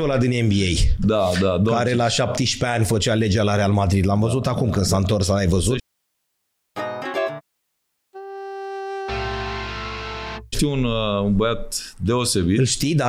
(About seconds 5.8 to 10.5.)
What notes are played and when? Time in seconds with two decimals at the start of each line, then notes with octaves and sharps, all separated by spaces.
6.76 G#2 B2 G4 D#5
7.02 C4 C#4 F#4
7.14 F4 G4 C#5 E5
7.26 A#2 D3
8.15 G4
9.09 B1 A2 A3 F4